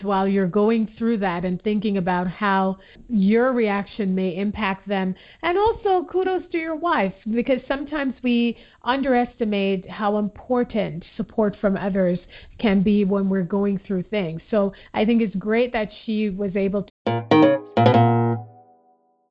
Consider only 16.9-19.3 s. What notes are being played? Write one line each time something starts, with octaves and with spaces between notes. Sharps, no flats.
A#2
D#3
C#3
A#2
B2
A#2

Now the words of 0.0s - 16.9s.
while you're going through that and thinking about how your reaction may impact them. And also, kudos to your wife because sometimes we underestimate how important support from others can be when we're going through things. So I think it's great that she was able